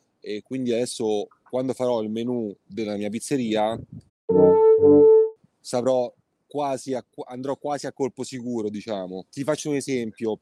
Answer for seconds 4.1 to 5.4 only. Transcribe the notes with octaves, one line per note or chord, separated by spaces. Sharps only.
F#2 D#3 A4
G2 D3 A4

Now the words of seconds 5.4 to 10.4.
saprò quasi a, andrò quasi a colpo sicuro, diciamo. Ti faccio un esempio.